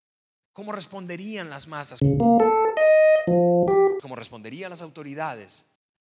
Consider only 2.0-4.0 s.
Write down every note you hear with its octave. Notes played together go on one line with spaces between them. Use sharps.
C#3
A#3
A4
D#5
F3
G4